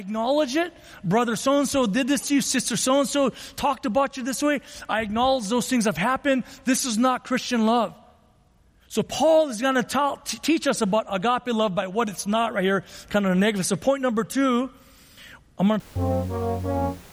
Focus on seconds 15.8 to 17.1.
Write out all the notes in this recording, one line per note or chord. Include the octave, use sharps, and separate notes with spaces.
F#2 A3 C4
F#3 A#3
A#3 C#4
F2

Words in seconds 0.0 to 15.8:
acknowledge it. Brother so and so did this to you. Sister so and so talked about you this way. I acknowledge those things have happened. This is not Christian love. So Paul is going to teach us about agape love by what it's not right here, kind of a negative. So point number two, I'm going